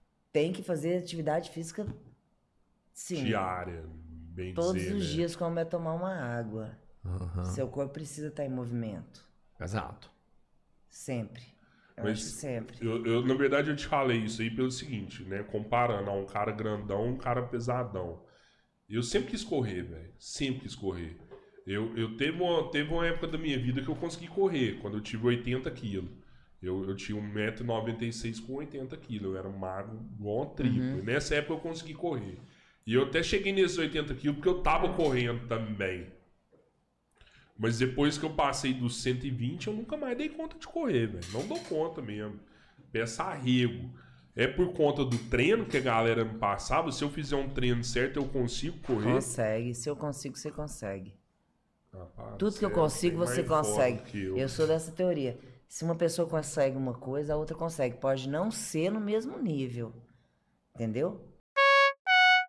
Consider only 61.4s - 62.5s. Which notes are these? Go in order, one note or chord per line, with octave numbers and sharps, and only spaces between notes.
C#5
F#5